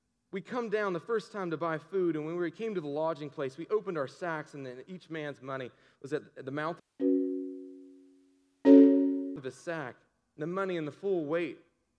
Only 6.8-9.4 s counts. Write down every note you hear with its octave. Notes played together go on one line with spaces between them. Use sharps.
C#4 F#4 B4
C#4 F#4 A4 C#5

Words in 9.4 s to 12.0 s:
of his sack, the money in the full weight.